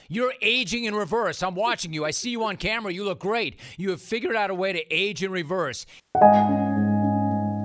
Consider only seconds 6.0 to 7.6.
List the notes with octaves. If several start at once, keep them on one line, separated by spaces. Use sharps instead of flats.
F#5
G#2 D#5 G#5
C#4
G#2
C#4
G#2